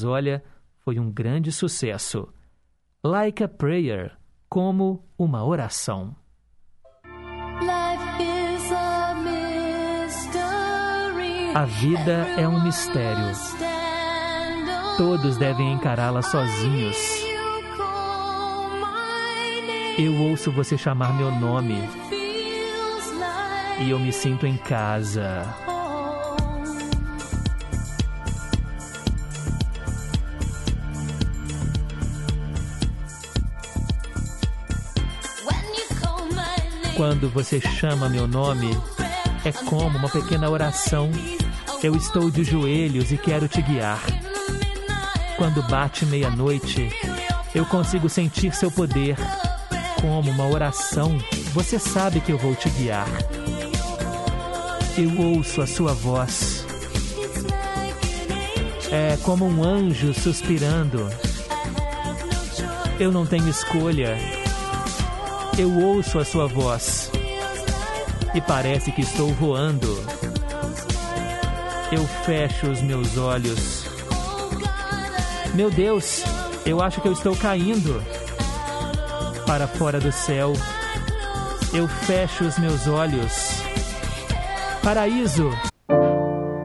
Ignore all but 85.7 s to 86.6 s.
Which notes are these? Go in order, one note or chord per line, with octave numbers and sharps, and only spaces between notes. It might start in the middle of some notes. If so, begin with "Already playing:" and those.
F2 D3 F3 D5